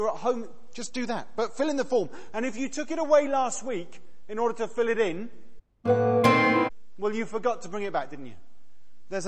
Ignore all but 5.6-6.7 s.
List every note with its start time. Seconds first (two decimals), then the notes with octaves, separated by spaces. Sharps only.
5.85 A2 A#3 B4 F#5
6.24 D#3 C4 C5 D5 F#5 C6
6.54 E4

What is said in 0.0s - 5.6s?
you're at home, just do that. But fill in the form. And if you took it away last week in order to fill it in,